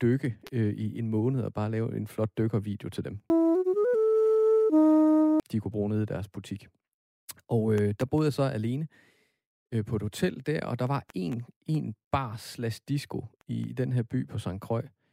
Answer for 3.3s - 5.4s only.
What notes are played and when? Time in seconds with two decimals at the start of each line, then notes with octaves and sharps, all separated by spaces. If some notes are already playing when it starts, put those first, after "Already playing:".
Already playing: E4
3.55 F#4
3.65 F#4
3.75 G#4
3.84 B4
3.95 A4
4.71 D#4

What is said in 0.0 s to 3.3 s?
dykke øh, i en måned og bare lave en flot dykkervideo til dem,